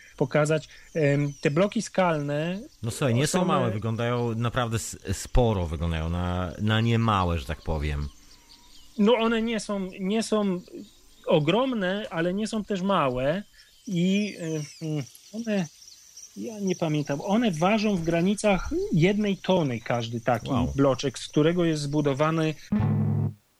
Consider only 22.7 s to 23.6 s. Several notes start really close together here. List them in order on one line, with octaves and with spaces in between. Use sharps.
G#3 A3 G#2 D3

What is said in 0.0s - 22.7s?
pokazać. Te bloki skalne. No słuchaj, nie są małe, wyglądają naprawdę sporo, wyglądają na, na niemałe, że tak powiem. No one nie są, nie są ogromne, ale nie są też małe i one ja nie pamiętam, one ważą w granicach jednej tony każdy taki wow. bloczek, z którego jest zbudowany